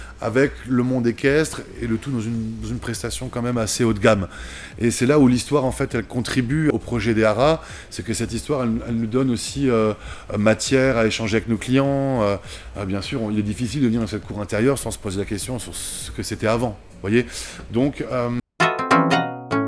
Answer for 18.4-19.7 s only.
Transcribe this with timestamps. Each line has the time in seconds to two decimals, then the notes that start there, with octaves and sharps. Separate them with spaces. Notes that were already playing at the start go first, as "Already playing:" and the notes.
18.60 F4 F#4 A4 B4 D#5 E5
18.79 C4
18.91 E3 F3 G3 C4 C#4
19.10 B2 D#5 F5 F#5 A#5
19.51 A2 C#4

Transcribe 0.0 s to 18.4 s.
avec le monde équestre et le tout dans une, prestation quand même assez haut de gamme. Et c'est là où l'histoire en fait elle contribue au projet des Haras, c'est que cette histoire elle, nous donne aussi euh, matière à échanger avec nos clients. Euh, euh, bien sûr, il est difficile de venir dans cette cour intérieure sans se poser la question sur ce que c'était avant. Voyez Donc